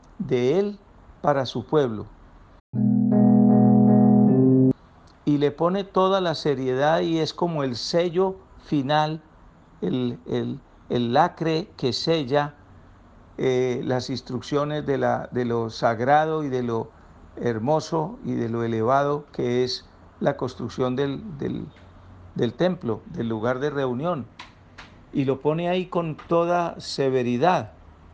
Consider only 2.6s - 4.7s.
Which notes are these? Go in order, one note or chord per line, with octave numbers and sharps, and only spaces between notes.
B2 G#3 B3
B2 G#3 B3
B2 G#3 B3
B2 G#3 B3
C3 F3 C4 G4